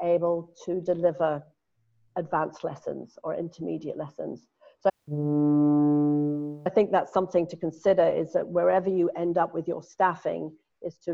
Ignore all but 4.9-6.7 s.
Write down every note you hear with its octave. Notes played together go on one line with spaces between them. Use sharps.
D3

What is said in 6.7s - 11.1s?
I think that's something to consider is that wherever you end up with your staffing is to